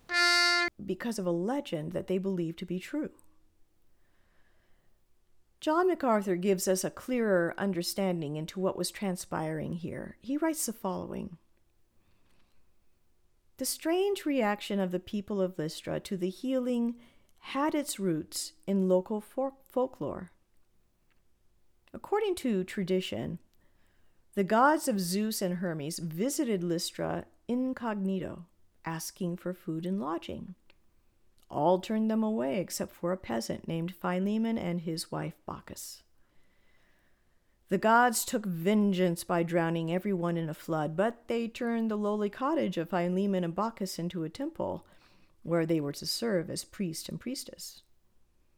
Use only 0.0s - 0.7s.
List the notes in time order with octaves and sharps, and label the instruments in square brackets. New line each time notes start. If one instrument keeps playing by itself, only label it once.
[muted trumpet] F4